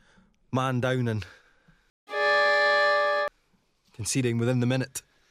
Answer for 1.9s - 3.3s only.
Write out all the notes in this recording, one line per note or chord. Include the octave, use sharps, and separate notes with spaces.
G#4 D5